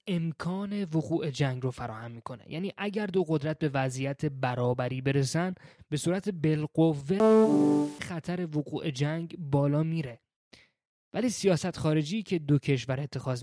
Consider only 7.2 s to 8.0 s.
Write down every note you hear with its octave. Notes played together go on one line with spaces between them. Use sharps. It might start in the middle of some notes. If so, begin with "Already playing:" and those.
Already playing: A3
B2 D3 G3 D4